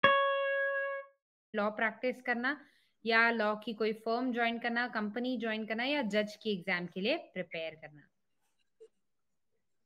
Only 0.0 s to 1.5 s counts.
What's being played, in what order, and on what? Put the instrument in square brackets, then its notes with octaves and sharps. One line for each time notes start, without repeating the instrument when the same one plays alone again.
[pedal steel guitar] C#5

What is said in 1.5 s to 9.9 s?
लॉ प्रैक्टिस करना या लॉ की कोई फर्म ज्वाइन करना कंपनी ज्वाइन करना या जज की एग्ज़ाम के लिए प्रिपेयर करना?